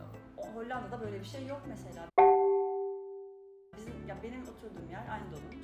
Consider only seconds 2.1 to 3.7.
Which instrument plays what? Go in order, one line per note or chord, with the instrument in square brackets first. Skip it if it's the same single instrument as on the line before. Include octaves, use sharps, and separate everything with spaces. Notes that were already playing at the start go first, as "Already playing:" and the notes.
[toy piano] G4 F#5 A5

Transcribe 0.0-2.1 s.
O Hollanda'da böyle bir şey yok mesela.